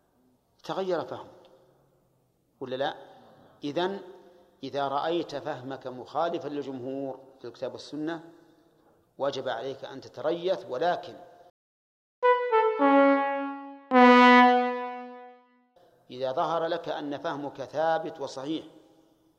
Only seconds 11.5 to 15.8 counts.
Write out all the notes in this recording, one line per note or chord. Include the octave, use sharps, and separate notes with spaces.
B4
A4
C#4
B3